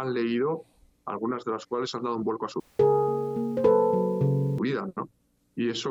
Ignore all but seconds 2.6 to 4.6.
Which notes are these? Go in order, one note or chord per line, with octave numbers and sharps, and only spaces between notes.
C#3 G#4 A#4
A#3
A#3
C5
F#3 A4 B4
F#3
C#3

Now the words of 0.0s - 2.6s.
han leído, algunas de las cuales han dado un vuelco a su